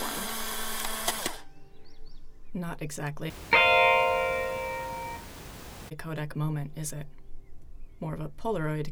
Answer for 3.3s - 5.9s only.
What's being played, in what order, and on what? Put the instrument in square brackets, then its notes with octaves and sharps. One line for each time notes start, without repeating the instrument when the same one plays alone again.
[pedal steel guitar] A#4 C5 D#5 F5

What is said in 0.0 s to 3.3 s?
one. Not exactly